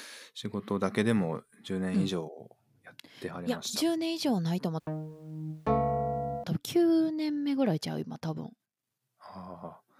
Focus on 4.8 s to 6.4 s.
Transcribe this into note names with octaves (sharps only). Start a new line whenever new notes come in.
D#3
C#2 A3 B4 F5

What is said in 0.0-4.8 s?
仕事だけでも10年以上 やってはりいやました、10年以上ないと思う。